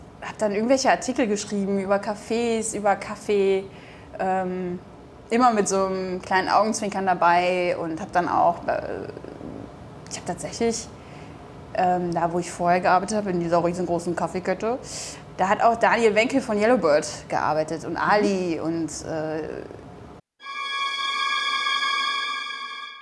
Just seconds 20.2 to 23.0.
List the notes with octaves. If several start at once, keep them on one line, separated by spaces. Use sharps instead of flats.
C#6 D6 G#6